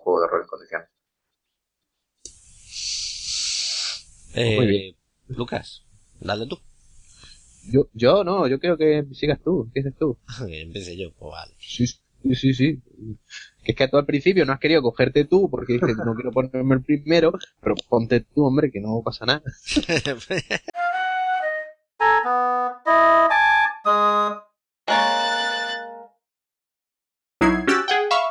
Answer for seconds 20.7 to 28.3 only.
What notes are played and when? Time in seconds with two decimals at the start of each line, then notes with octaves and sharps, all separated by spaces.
20.76 F5
20.92 F#5
21.42 D#5
22.00 A4 G#5 A#5
22.24 B3
22.86 E4 D#5
23.30 G#5 A5 D6
23.86 G#3 D#6
24.88 G#3 A#3 C#5 F#6 A6
27.41 B1 F#3 D#4 E4 G#6 C7
27.67 C#4 F#4 G4 E6 F#6 A6
27.88 G#4 F#5 G5
28.11 E5 F5 B5 C#6